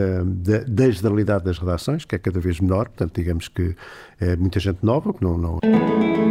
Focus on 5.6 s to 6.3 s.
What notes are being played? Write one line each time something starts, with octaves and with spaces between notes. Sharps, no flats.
A3
F#2 E3 G#3 B3
A3
E4
A3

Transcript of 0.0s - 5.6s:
da, da generalidade das redações, que é cada vez menor. Portanto, digamos que é muita gente nova, não, não,